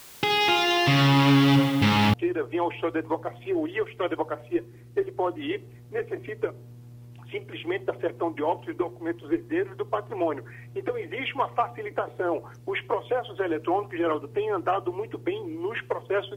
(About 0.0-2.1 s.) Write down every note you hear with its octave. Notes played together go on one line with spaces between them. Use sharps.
G#4
F4
C#3
G#2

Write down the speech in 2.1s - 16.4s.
queira vir ao escritório de advocacia ou ir ao escritório de advocacia, ele pode ir. Necessita simplesmente da certão de e documentos herdeiros do patrimônio. Então, existe uma facilitação. Os processos eletrônicos, Geraldo, têm andado muito bem nos processos